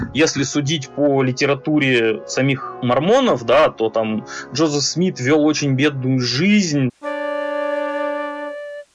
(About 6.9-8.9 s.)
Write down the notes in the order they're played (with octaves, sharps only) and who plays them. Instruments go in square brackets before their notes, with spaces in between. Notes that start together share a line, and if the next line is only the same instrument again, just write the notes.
[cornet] D4 [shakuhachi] C#5 [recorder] D5